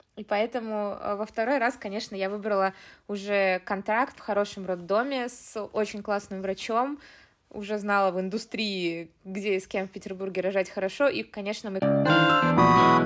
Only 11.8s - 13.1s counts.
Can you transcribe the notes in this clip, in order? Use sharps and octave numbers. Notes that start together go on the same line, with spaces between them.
C#2 D5
D#3 E3 D4 C5 F5
E6
E2 D4
A#1 F#4 B5 D#6
B2 E3 F#3 G#3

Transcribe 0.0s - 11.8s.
И поэтому э, во второй раз, конечно, я выбрала уже контракт в хорошем роддоме с очень классным врачом, уже знала в индустрии, где и с кем в Петербурге рожать хорошо, и, конечно, мы